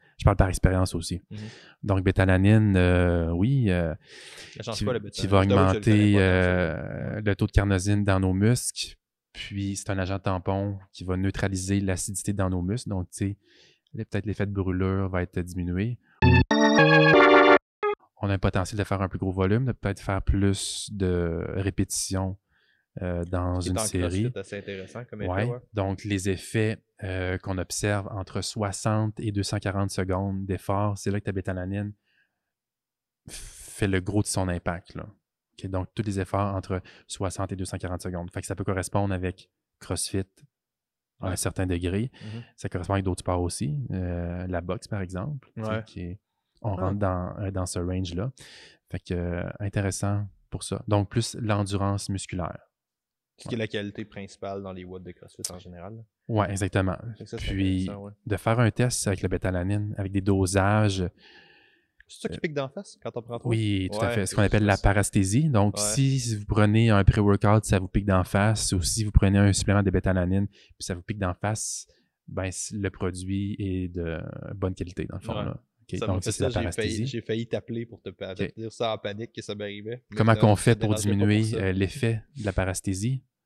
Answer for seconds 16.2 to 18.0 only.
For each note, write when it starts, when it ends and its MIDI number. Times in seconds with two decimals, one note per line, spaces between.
16.22 16.41 41
16.22 16.41 47
16.22 16.41 81
16.51 16.78 57
16.51 16.78 62
16.51 16.78 94
16.78 17.13 51
16.78 17.13 73
16.78 17.13 80
17.13 17.56 62
17.13 17.56 66
17.13 17.56 67
17.13 17.56 70
17.13 17.56 74
17.13 17.56 77
17.83 17.93 68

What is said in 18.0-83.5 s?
On a un potentiel de faire un plus gros volume, de peut-être faire plus de répétitions euh, dans une série. CrossFit assez intéressant comme effet, Ouais. ouais. Donc, les effets euh, qu'on observe entre 60 et 240 secondes d'effort, c'est là que ta bétalanine fait le gros de son impact. Là. Donc, tous les efforts entre 60 et 240 secondes. Fait que ça peut correspondre avec CrossFit à un certain degré. Mhm. Ça correspond avec d'autres sports aussi. Euh, la boxe, par exemple. qui est- on Ah. rentre dans, dans ce range-là. Fait que, intéressant pour ça. Donc, plus l'endurance musculaire. Ce qui est la qualité principale dans les watts de CrossFit en général. Ouais, exactement. Ça, Puis, ouais. de faire un test avec la bétalanine, avec des dosages. C'est ça qui pique d'en face quand on prend trop? Euh, Oui, tout à fait. Ce qu'on appelle la parasthésie. Donc, Ouais. si vous prenez un pré-workout, ça vous pique d'en face, ou si vous prenez un supplément de bétalanine, puis ça vous pique d'en face, ben, le produit est de bonne qualité, dans le fond. Là. Ça Donc, ça, j'ai failli, parasthésie. j'ai failli t'appeler pour te dire ça en panique que ça m'arrivait. Comment non, qu'on fait pour diminuer euh, l'effet de la parasthésie?